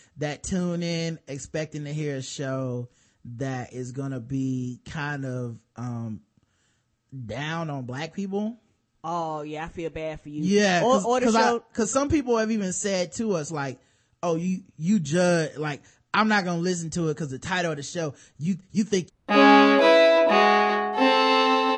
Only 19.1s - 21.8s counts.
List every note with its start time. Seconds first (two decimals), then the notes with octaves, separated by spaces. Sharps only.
19.30 G#3 C#4
19.80 E4 B4
20.29 G#3 F#4
20.95 C4 A4